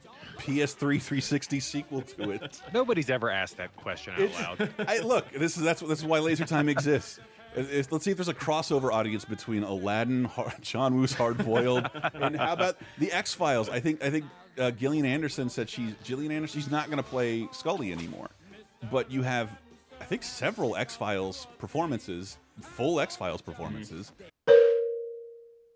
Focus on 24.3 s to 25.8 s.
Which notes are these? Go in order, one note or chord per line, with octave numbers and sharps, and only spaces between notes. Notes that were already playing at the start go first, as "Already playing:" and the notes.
A#4 B4 C#5